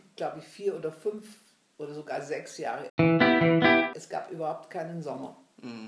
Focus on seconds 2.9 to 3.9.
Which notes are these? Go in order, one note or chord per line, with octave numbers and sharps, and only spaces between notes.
E3
B3 E4 G4
E3
B3 E4 G4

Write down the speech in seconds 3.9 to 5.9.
Es gab überhaupt keinen Sommer.